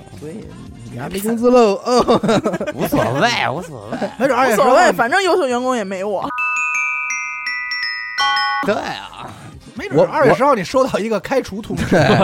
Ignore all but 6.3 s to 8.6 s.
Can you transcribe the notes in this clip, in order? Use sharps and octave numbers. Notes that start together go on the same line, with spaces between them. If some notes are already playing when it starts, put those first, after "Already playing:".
Already playing: B5 D#6 F#6
E7
D#7
D7
C7
B6
B6
A#6
G#5 C#6 F#6 B6
A#6